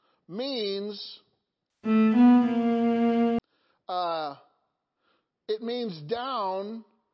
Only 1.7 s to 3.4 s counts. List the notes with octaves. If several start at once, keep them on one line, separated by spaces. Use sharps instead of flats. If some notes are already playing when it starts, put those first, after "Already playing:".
A3
B3
A#3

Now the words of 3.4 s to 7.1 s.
uh, it means down,